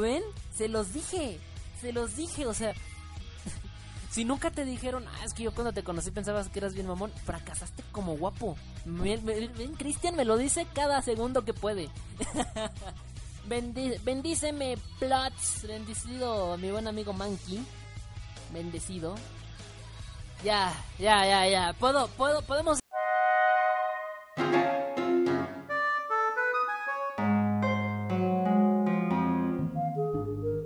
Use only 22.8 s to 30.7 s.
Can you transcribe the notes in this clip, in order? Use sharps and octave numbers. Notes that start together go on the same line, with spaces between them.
D#5 F#5 C6
D3 C4 F4 G#4
C#4 D#4 C#5 F5 G#5 A5
C4 F4
F#2 C#3
D5
A4
B4
D#6
G#5
C#5
G#2
C5
F#3
G#3
F3
F2
D#3 E3 A#3 C4
F5
G#4
G#1 D#3 D4
A#4